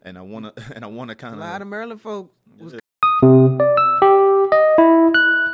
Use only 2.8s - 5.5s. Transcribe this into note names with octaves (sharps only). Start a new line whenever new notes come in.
D#6
C3
D5
E6
G4
D#5
E4
F#6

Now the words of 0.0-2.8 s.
and I wanna, and I wanna kind of A lot of Maryland folk was Yeah.